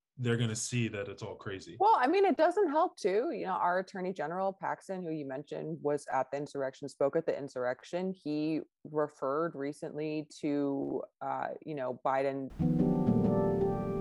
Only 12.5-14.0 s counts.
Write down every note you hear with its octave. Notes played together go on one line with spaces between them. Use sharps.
D#3 F3 B3
F#3 B3 D4 G4
A#2 G3 A3 A#3
G3 A4 D5
G4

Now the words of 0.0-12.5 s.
they're going to see that it's all crazy. Well, I mean, it doesn't help too. You know, our Attorney General Paxton, who you mentioned, was at the insurrection, spoke at the insurrection. He referred recently to, uh, you know, Biden.